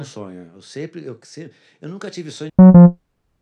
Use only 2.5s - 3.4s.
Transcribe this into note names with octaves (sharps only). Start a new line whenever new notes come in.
F#3
F3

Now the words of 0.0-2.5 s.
né? sonho. Eu sempre, eu sempre, eu nunca tive sonho